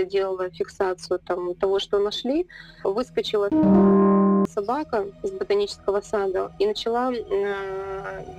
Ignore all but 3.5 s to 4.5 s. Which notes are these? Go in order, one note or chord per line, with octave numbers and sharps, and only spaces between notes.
D#4
G3
F4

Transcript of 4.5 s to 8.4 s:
собака из ботанического сада и начала э,